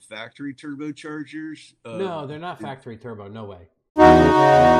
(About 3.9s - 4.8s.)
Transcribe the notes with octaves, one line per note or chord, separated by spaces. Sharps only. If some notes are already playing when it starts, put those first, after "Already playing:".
E2 D#4 F#4
C#3
C#3
E2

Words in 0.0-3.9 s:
factory turbochargers, uh, no, they're not factory turbo. No way.